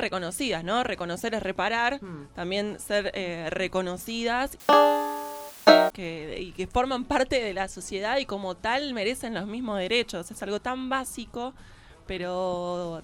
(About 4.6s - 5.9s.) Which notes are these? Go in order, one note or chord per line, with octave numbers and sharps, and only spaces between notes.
D4 G#4
F#3 D#4 A#4 E5 G5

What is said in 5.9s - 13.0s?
que, y que forman parte de la sociedad y como tal merecen los mismos derechos. Es algo tan básico, pero